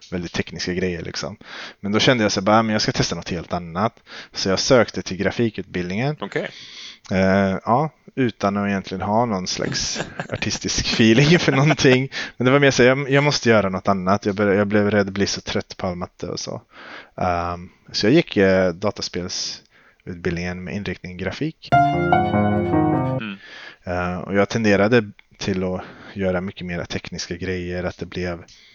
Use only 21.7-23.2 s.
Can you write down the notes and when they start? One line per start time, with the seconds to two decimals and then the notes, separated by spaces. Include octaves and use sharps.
21.72 D3 F5
21.93 F2
22.12 G#2 F#5
22.33 G#2
22.53 F2
22.73 D#3
22.93 C3